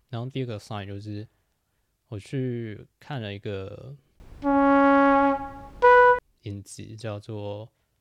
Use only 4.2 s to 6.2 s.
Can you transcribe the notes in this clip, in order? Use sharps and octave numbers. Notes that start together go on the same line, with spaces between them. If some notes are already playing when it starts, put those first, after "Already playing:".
C#4
B4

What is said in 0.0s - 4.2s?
然后第二个 sign 就是 我去看了一个